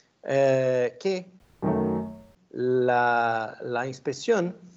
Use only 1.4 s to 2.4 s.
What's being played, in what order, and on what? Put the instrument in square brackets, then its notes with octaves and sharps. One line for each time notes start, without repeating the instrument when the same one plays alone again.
[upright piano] F#2 D#3 F#3 A3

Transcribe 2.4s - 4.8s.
la, la, inspección